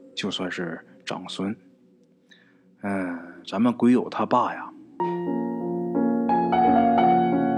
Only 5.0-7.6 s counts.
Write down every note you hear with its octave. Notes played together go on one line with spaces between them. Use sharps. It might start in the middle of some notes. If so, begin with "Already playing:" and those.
Already playing: F3 A#5
A#3 C#4
F3
A#3 C#4
F3 G#5
F#5
A#3 C#4
F5
F3 F#5
A#3 C#4